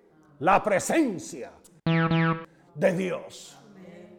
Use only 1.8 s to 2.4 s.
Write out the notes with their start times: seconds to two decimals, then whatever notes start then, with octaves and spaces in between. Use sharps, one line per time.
1.86 E3
2.11 E3